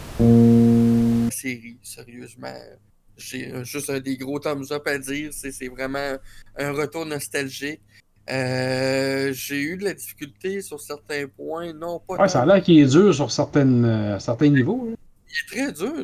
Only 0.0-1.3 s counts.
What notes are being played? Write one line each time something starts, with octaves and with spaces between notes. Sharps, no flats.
A#2